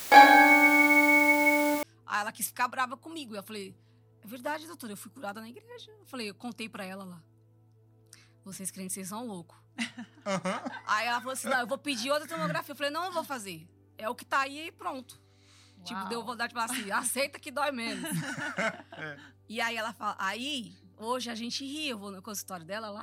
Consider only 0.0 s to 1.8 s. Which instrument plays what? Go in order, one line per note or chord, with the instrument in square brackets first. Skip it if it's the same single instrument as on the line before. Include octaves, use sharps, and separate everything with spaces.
[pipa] C#4 G5 G#5 [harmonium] D4 [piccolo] C#7